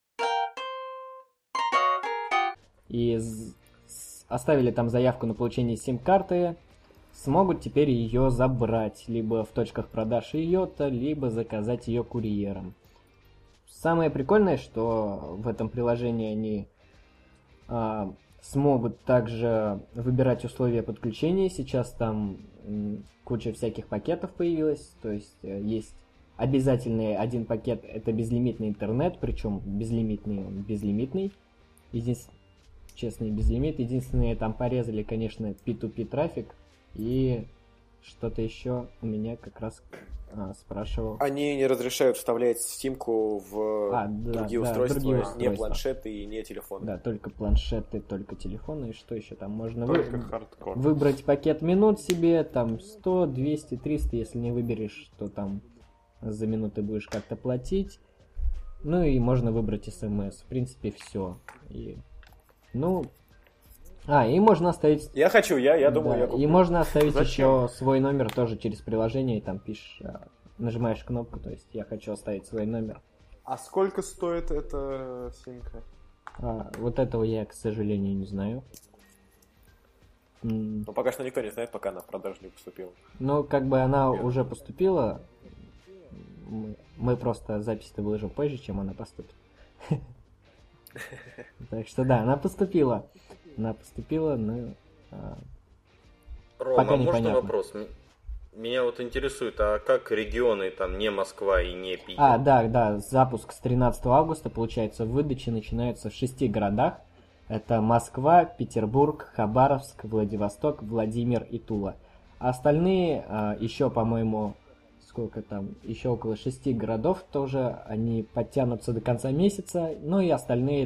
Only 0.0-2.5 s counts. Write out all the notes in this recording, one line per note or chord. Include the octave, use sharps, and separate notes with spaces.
A#4 F5 G5
C5
A#5 C6
F#4 C#5 D#5 F5
G#4 A#4
F4 G4 F#5 D#6